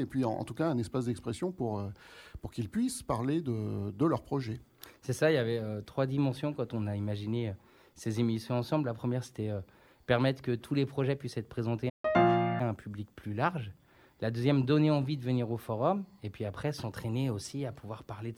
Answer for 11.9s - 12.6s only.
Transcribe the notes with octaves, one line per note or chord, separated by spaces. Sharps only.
D#5
A#2 F3 F5